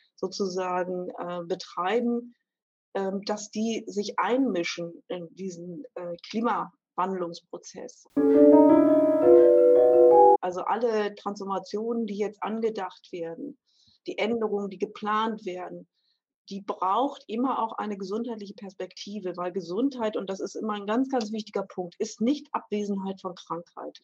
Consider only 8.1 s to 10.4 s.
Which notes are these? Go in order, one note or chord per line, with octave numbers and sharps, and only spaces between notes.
C#4 A4
D4 A4
D#4 A#5
E4 F#4
D#5
D#5
F4 B4
D5
B4
F#4 D#5
F4 B4
G4 G#5